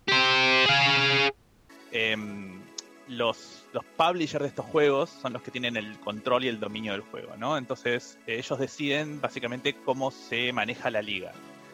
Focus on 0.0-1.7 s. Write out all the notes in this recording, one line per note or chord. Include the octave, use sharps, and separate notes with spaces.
G4 C5
G#4 F5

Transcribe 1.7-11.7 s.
em, los, los publishers de estos juegos son los que tienen el control y el dominio del juego, ¿no? Entonces ellos deciden básicamente cómo se maneja la liga.